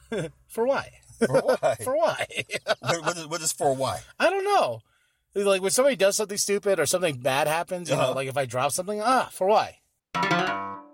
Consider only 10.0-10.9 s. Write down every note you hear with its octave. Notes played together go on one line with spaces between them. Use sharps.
F2
G3
F3
F#3
G2